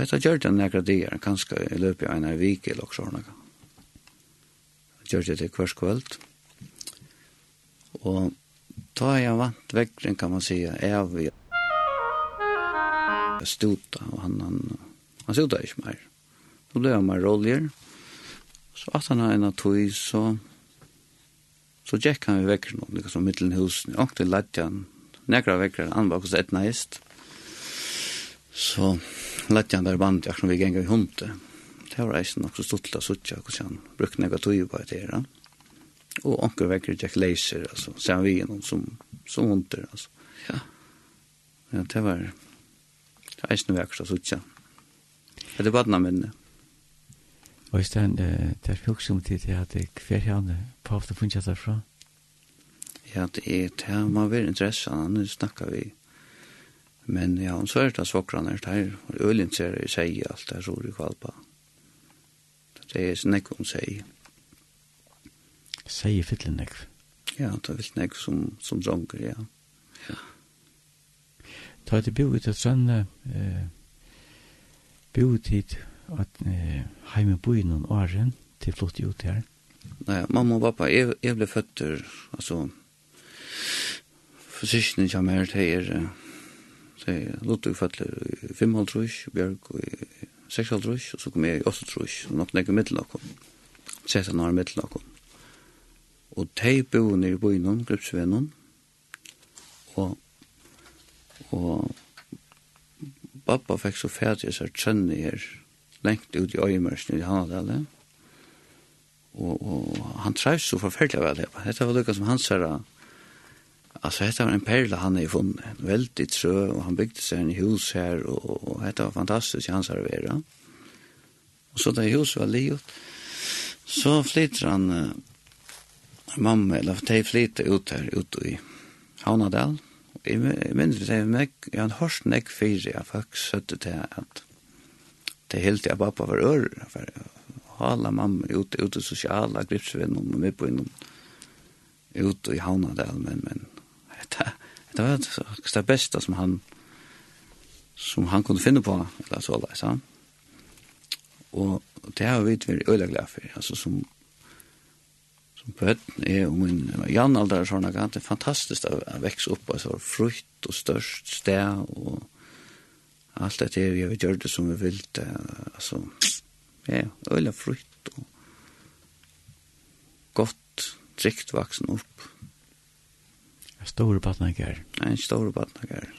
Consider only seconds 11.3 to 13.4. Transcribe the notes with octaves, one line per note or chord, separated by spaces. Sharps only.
F5
D#5
C#5
A#4
D#5
G#4
F4
D#4
D#4
G#3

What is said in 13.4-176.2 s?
å stota, og han, han, han stota ikke mer. Så ble han mer roligere. Så at han har en av tog, så Så gikk han vi vekker noen, liksom mittelen husen, og til Latjan, nekra vekker han, var hos et næst. Så Latjan der band, jeg som vi gengar i hundet. Det var eisen nok så stort til å suttje, hvordan han brukte nekra tog på et her. Og anker vekker gikk leiser, altså, sen vi noen som, som hunder, altså. Ja. Ja, det var eisen vekker så suttje. Det var den minne. Og i stedet, det er fjoks om tid til at hver hane pavet og funnet fra. Ja, det er det man vil interesse, han snakker vi. Men ja, hun svært av svokrane er der, og ølen ser i seg alt det er rolig kvalpa. Det er snakk om seg. Seg i fytlen nekv? Ja, det er fytlen nekv som, som dronker, ja. Ja. Ta et bo ut av Trønne, eh, bo ut hit, at eh, heime bo i noen åren til flott ut her? Nei, mamma og pappa, jeg, jeg ble født der, altså, forsyskene kommer her til er, til Ludvig føtter i femhold trus, Bjørk i 6,5 og så kom jeg i 8,5 og nok nekker middelnakken, 16 år middelnakken. Og de bor nere i boi noen, gruppsvennen, og, og pappa fikk så fætig seg tjønne her, lengt ut i øyemørsen i Hanadale. Og, og han trevs så forferdelig vel her. Dette var lukket som han herre. Altså, dette var en perle han har funnet. En veldig trø, og han bygde seg en hus her, og, og dette var fantastisk i hans herre. Og så da huset var livet, så flytter han uh, mamma, eller de flytter ut her, ut i Hanadal. Jeg minns det, jeg har hørt nek fire, jeg faktisk søtte til at det helt jag pappa var ör för hala mamma ut ut i sociala gripsvän och med på inom ut i havna där men men det det var det, det bästa som han som han kunde finna på eller så där så. Och det har vi varit öliga glad för alltså som som bøtten er om en Jan Aldar sånn at det er fantastisk å vekse opp, frukt og størst sted og allt det är vi gjort det som vi vill alltså ja öla frukt och gott drikt vuxen upp stora barnagar en stora barnagar